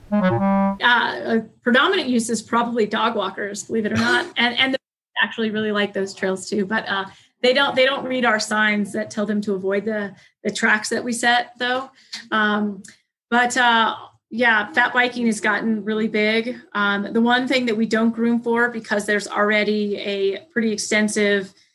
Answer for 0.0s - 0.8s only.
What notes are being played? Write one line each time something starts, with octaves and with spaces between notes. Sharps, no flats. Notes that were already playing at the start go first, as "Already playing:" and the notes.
G#3
F#3
A#2
G3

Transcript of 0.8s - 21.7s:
Uh, a predominant use is probably dog walkers, believe it or not, and and actually really like those trails too. But uh, they don't they don't read our signs that tell them to avoid the the tracks that we set though. Um, but uh, yeah fat biking has gotten really big. Um, the one thing that we don't groom for because there's already a pretty extensive